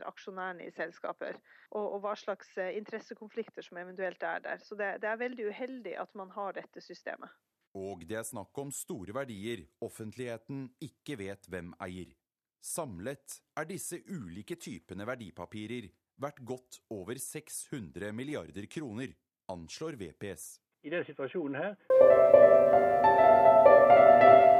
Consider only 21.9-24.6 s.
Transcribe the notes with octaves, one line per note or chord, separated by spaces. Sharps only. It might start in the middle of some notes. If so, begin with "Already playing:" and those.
Already playing: C5
D5
E5
D5
E5
F5
A5
E5
F5
E5
D5
F5
E5
E5
F5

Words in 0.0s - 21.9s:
aksjonærene i selskaper, og, og hva slags eh, interessekonflikter som eventuelt er der. Så det, det er veldig uheldig at man har dette systemet. Og det er snakk om store verdier offentligheten ikke vet hvem eier. Samlet er disse ulike typene verdipapirer verdt godt over 600 milliarder kroner, anslår VPS. I denne situasjonen her,